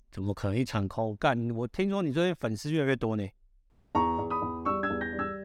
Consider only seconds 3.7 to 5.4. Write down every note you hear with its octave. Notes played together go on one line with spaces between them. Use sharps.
E2 A#5 C#6
E2
B5 D#6
E2
G3 C#6 E6
E6 G#6
E2
G6 A#6
G3
E6 G#6